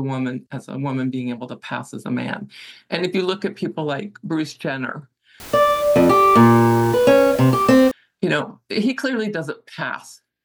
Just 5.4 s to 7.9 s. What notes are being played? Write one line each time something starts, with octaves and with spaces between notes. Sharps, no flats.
D5
F2
G4
A#2
B4
C#4
C3
G4
C4